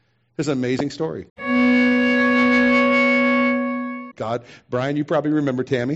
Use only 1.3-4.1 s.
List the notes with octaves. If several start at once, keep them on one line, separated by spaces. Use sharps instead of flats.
B3 C#5